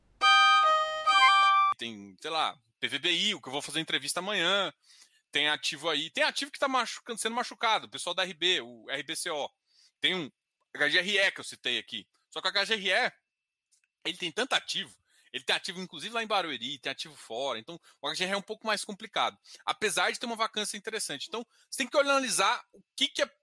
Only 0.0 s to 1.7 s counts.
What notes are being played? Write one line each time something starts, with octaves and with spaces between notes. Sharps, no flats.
G5 D#6
D#5
G5 D#6
D6
C6
D6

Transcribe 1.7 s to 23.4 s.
Tem, sei lá, PVBI, o que eu vou fazer entrevista amanhã. Tem ativo aí. Tem ativo que está machucando, sendo machucado. O pessoal da RB, o RBCO. Tem um HGRE que eu citei aqui. Só que a HGRE ele tem tanto ativo, ele tem ativo inclusive lá em Barueri, tem ativo fora, então o HGR é um pouco mais complicado, apesar de ter uma vacância interessante. Então você tem que analisar o que, que é.